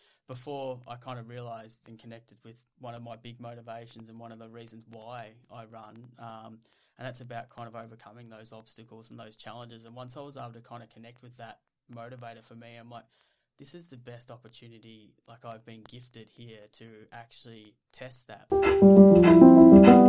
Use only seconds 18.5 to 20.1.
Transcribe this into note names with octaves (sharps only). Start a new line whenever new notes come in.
G4
G4
G3
G3
F3
E4
C4
E4
G3
B3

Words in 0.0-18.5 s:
before I kind of realised and connected with one of my big motivations and one of the reasons why I run, um, and that's about kind of overcoming those obstacles and those challenges. And once I was able to kind of connect with that motivator for me, I'm like, this is the best opportunity like I've been gifted here to actually test that.